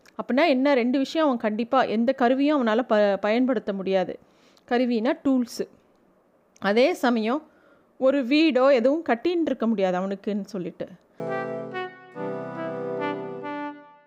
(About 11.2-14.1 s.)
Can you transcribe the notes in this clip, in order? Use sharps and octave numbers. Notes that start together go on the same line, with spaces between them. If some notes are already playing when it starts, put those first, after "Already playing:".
Already playing: C3 E3 A3
G4
F#4
C3 E3 G3 B3 D4
E4
D4
D4